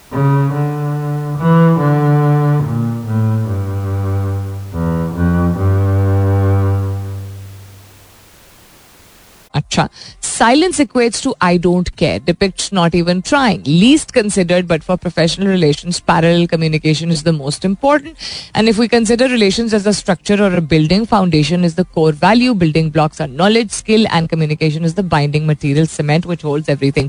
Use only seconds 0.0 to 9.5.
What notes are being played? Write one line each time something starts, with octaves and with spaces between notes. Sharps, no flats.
C#3
D3
E3
D3
A#2
A2
G2
E2
F2
G2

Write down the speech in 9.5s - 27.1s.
Acha. Silence equates to I don't care, depicts not even trying. Least considered, but for professional relations, parallel communication is the most important. And if we consider relations as a structure or a building, foundation is the core value. Building blocks are knowledge, skill, and communication is the binding material, cement, which holds everything